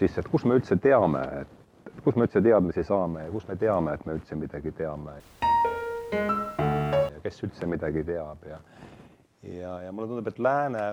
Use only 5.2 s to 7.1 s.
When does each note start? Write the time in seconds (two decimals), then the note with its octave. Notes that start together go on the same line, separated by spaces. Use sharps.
5.42 A#5
5.65 A#4
6.12 G#3
6.29 E6
6.59 D2
6.93 C#5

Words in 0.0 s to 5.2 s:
sisse, et kus me üldse teame, et kus me üldse teadmisi saame ja kus me teame, et me üldse midagi teame